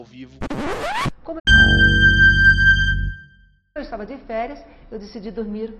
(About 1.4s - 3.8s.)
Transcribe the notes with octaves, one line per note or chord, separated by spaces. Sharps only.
F#1 D2 G6